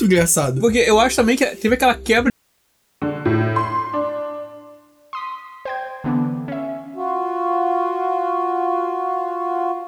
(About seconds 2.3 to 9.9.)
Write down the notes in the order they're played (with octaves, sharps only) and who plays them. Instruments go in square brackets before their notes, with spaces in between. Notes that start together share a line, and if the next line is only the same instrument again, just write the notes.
[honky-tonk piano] D3
A2
C6
D4
[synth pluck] C6 D#6 B6
C5 G5 G#6
D3 E3 B3 D4
C#4 E5
[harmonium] F4 F#4